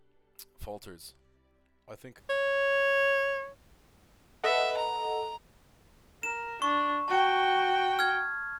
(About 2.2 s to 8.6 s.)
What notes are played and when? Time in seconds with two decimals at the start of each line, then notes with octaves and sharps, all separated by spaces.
2.30 C#5
4.44 A4 B4 D#5 E5 F#5
4.76 A#5
6.23 A#4 E7
6.62 D4 C#6
7.08 F#4 G5 A5
7.99 F6 G#6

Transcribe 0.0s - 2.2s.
falters. I think